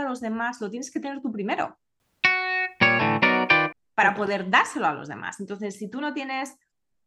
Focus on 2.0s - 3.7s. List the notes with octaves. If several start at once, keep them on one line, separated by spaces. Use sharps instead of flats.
F#4
A#2 G3 C#5
A2 D3 E3 A3
F#3 B3 D#4 F#4 A#4 D5
D#3 F4 B4 D5 G5